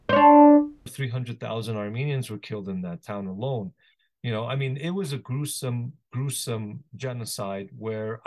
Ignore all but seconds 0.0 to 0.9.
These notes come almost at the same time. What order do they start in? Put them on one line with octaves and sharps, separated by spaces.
C5 C#5 D4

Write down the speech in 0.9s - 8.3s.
three hundred thousand Armenians were killed in that town alone. You know, I mean, it was a gruesome, gruesome genocide where